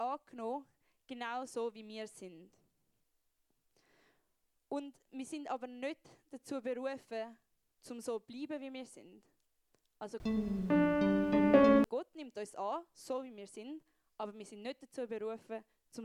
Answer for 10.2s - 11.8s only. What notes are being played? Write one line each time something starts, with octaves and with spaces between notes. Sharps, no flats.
A3
G#3
G3
F#3
F3 D4
G3
G#3 D4
G3
G#3
C#4
A3